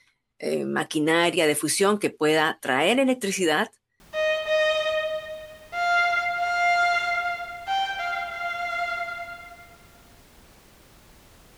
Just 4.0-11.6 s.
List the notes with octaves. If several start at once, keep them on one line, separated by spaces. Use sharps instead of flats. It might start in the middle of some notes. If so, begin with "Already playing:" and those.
D#5
D#5
F5
F5
G5
F5
F5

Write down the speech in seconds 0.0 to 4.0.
eh, maquinaria de fusión que pueda traer electricidad